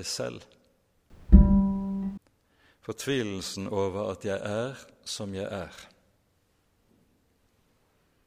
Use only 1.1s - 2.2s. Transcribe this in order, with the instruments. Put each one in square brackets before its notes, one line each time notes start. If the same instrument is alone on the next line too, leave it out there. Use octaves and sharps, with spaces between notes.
[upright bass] G3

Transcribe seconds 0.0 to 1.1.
selv,